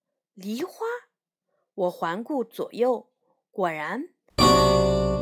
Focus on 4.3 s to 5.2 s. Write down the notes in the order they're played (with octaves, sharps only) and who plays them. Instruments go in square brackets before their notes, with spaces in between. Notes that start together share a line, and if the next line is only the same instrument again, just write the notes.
[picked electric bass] B1 C3 [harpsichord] D4 F#4 D5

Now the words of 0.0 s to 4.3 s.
：“梨花。”我环顾左右，果然，